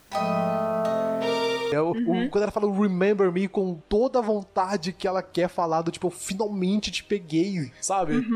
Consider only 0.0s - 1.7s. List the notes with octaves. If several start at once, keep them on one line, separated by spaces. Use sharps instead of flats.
G#2 F3 A3 D#5 G5 B5
C3 D#5
A#4 D6